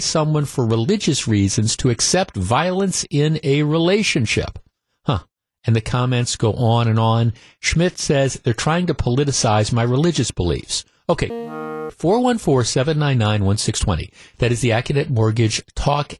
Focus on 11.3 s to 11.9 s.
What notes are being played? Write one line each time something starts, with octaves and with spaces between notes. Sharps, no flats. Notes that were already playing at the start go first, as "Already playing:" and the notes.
Already playing: A#3
D#3